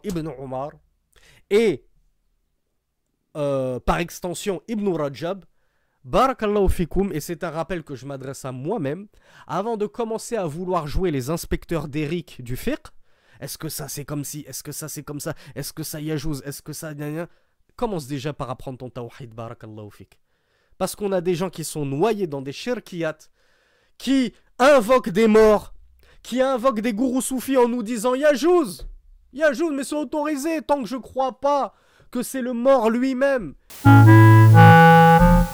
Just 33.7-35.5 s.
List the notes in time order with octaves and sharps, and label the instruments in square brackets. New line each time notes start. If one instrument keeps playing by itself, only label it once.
[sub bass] A2 [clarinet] C#4
[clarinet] E4
E3
[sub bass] E1 [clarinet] F3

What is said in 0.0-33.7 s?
Ibn Omar et euh, par extension Ibn Rajab Barakallahu fikoum, et c'est un rappel que je m'adresse à moi-même, avant de commencer à vouloir jouer les inspecteurs d'Eric du fiqh, est-ce que ça c'est comme si, est-ce que ça c'est comme ça, est-ce que ça yajouz, est-ce que ça... Commence déjà par apprendre ton tawhid, barakallahu fik. Parce qu'on a des gens qui sont noyés dans des shirkiyat, qui invoquent des morts, qui invoquent des gourous soufis en nous disant Yajouz Yajouz, mais c'est autorisé tant que je crois pas que c'est le mort lui-même